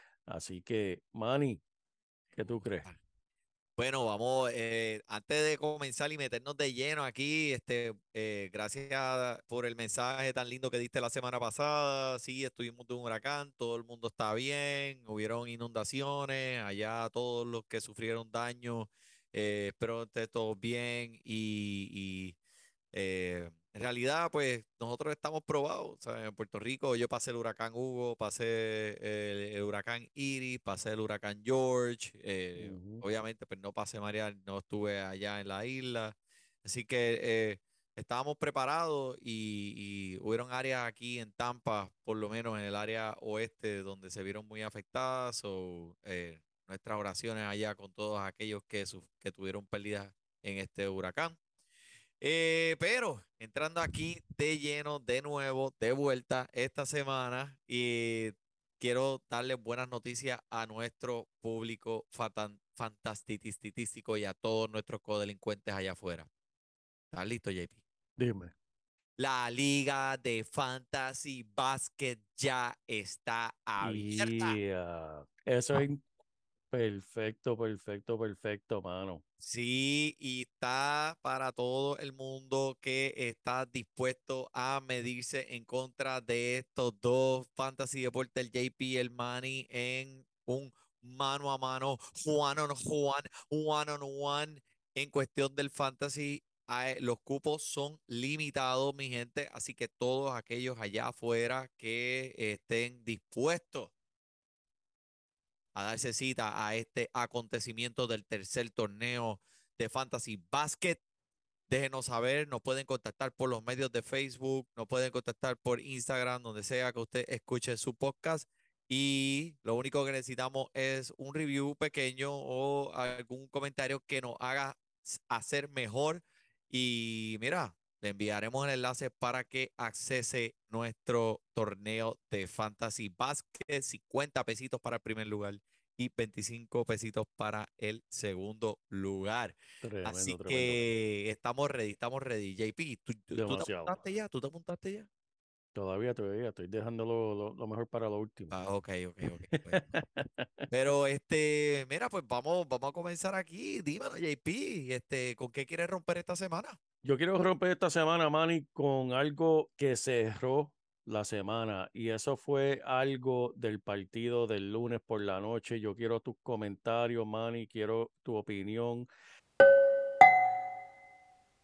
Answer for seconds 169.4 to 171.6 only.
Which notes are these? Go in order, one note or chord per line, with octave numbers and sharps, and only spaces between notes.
C#5
F#5